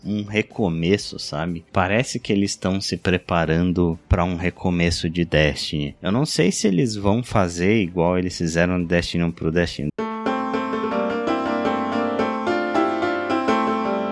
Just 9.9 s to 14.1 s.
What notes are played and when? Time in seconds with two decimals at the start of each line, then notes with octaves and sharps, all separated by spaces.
9.98 A3
10.26 A3 C4
10.53 A3 C4
10.73 A3
10.84 A3
10.91 G3 A#3
11.09 A#3 D4
11.27 C4 E4
11.45 A#3 D4
11.65 A3 C4
11.92 A#3 D4
12.19 A3 C4
12.47 D4 F4
12.75 E4 G4
13.02 D4 F4
13.30 C4 E4
13.48 A3 C4
13.67 A3
13.85 G3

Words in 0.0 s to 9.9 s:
um recomeço, sabe? Parece que eles estão se preparando para um recomeço de Destiny. Eu não sei se eles vão fazer igual eles fizeram no Destiny 1 pro Destiny